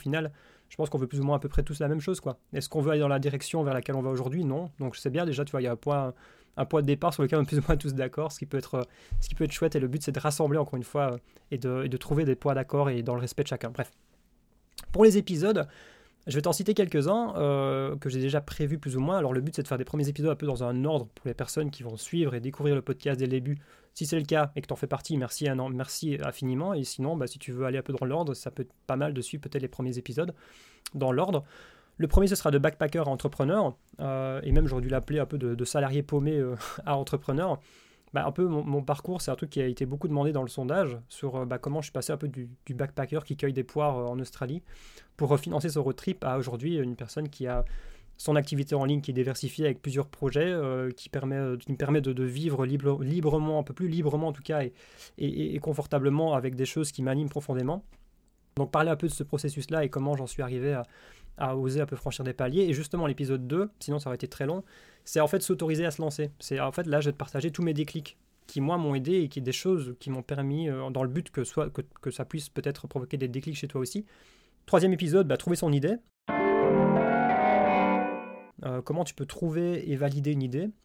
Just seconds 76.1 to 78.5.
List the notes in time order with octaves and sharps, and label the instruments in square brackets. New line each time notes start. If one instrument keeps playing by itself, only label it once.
[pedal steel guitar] A3 D4 F4
[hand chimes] G4
A4
[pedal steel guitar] D#3 G3 A#3 [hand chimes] C5
[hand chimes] C5
[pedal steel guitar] A#3 C#4 F#4 [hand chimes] E5
[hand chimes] F5
F#5
[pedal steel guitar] G#3 B3 D#4 G4 [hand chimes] F#5
[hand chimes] D5
[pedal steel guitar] G3 A#3 D4 F#4 B4
[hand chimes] C5